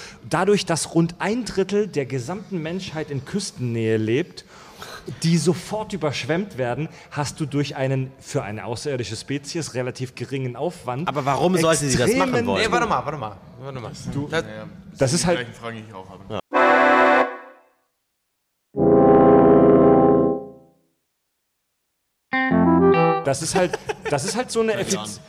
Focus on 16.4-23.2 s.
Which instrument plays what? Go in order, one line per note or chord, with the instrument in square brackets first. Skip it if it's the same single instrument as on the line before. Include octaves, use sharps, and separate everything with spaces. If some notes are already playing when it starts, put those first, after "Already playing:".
[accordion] C4 D4 E4 F#4 B4 C5
[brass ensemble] E2 C#3 G3 C4
[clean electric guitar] C4
[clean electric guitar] F2 [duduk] A3
[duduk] E4
G4
[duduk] E3 [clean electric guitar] G4